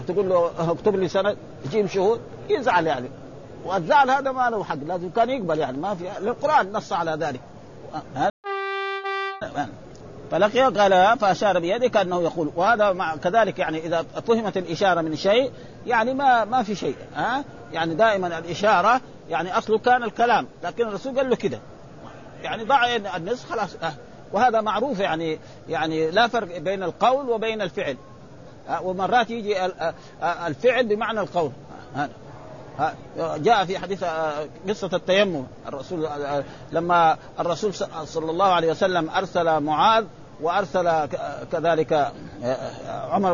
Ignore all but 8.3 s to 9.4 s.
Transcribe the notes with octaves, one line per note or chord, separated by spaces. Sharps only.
G4
G4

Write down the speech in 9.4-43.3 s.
فلقي قال فأشار بيده كانه يقول وهذا مع كذلك يعني إذا فهمت الإشارة من شيء يعني ما ما في شيء ها؟ يعني دائما الإشارة يعني أصله كان الكلام لكن الرسول قال له كده. يعني ضع النصف خلاص أه. وهذا معروف يعني يعني لا فرق بين القول وبين الفعل. ومرات يجي الفعل بمعنى القول. جاء في حديث قصة التيمم. الرسول لما الرسول صلى الله عليه وسلم أرسل معاذ وأرسل كذلك عمر